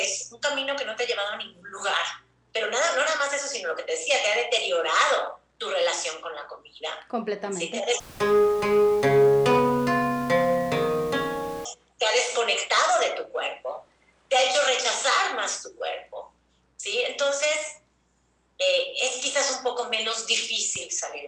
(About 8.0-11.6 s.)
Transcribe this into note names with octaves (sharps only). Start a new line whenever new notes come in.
G#3
G#3
C#3
B3
F4
F3
D#3
C#4